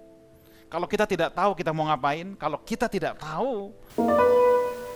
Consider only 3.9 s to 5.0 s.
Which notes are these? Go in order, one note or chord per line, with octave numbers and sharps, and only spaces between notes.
A#3
D5
B4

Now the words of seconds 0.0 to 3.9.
Kalau kita tidak tahu kita mau ngapain, kalau kita tidak tahu